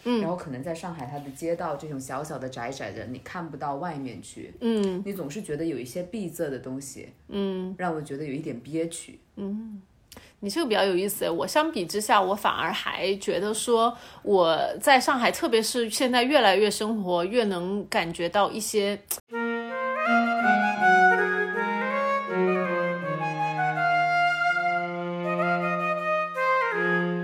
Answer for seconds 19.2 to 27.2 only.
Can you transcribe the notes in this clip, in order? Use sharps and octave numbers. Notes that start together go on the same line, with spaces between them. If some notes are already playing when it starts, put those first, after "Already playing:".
A#3 A#4
C5
D#5
A#3 F5
F5
F5
G#3 F#5
G#5
F#3 F#5
A#4
G#4
G#3 A#4
C5
C#5
F#3 A#4
D#5
C#5
F3 C5
D#3 C#5
G#5
G#5
F#5
F5
F3
D#5
D#5
F5
D#5
D#5
D#5
C5
A#4
F3 G#4